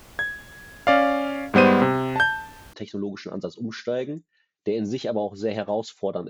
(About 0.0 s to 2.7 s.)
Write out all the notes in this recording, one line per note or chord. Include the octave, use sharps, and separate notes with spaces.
G#6
C#4 D5 F5
G#2 G3 B3 C5 D#7
C3
A5 G6